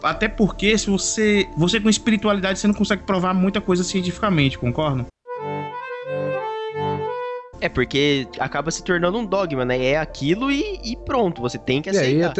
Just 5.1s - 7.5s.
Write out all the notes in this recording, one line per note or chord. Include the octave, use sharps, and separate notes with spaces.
B4
G2 D3 A4
B4
C5
B4
G2 D3 C5
G4
A4
G2 D3 A4
A4
B4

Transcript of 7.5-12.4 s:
É porque acaba se tornando um dogma, né? É aquilo e, e pronto, você tem que E aí aceitar.